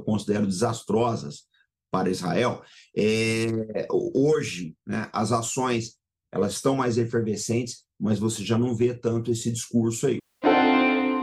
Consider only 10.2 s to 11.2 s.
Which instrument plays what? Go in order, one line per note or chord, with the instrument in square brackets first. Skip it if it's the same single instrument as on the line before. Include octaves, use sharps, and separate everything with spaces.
[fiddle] C4 [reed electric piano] D4 A4 [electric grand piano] D#4 F4 F#5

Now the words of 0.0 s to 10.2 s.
considero desastrosas para Israel, é, hoje né, as ações elas estão mais efervescentes, mas você já não vê tanto esse discurso aí.